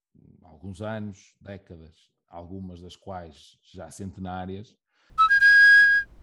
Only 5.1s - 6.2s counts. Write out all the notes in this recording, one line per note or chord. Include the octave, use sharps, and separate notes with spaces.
E6
G#6
G#6